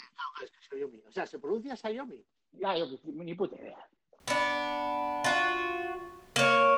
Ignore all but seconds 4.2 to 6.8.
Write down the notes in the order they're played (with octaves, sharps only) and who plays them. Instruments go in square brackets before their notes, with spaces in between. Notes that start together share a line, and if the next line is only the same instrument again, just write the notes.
[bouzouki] B3 D4
F4 F#4
A#3 C#5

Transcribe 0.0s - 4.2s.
No, es que Xiaomi. O sea, ¿se pronuncia Xiaomi? Ya, yo ni puta idea.